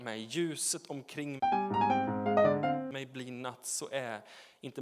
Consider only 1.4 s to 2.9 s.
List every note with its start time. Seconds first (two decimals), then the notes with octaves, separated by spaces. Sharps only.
1.42 G5
1.52 G3 G#5
1.70 G#2 A#5
1.81 G#5
1.90 C4 G5
2.07 G#2
2.26 G#3 F5
2.37 D#5
2.44 D3 D5
2.63 C4 F5